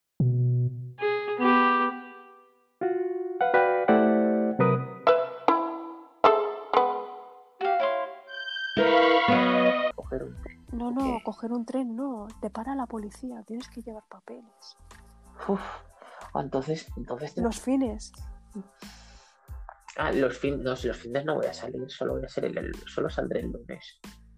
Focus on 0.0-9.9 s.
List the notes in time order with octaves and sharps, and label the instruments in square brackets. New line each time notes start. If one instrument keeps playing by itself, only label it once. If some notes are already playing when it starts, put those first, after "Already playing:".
[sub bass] B2
[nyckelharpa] G#4
B3 G4
[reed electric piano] F4 F#4
B4 F5 F#5
F#4 B4 D5 F5 G5
A3 E4 G4 C5 D5 F#5
C3 F#3 A#4 B4 D#6
[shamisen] B4 E5
E4
G#4 A4 E5
G#3 B3
[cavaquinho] F#4 F5 [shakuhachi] G4
[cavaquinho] E4 F5 C6 [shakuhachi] C#5
[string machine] G6
[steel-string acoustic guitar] E4 A#4 B4 [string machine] F5 B5 C#6
[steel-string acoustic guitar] F#3 B3 [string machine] D#5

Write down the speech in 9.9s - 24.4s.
coger un tren. No, no, coger un tren no. Te para la policía. Tienes que llevar papeles. Uf, entonces, entonces Los fines. Ah, los fines, no, si los fines no voy a salir, solo voy a ser el, el- solo saldré el lunes.